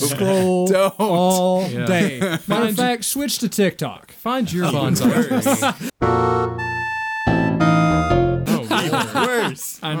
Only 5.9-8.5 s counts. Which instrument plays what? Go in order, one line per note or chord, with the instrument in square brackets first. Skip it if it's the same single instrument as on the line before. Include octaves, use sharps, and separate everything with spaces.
[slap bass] F2 A#2 [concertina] A#3 F#4 A4
[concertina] A5
[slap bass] A1 [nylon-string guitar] B2 C4 E4
[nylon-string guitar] E3 D#4 [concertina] F5 D#6
[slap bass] D#2
[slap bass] F1 [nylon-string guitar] F4 C#5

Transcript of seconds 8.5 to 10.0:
Oh, Lord. Worse. I know.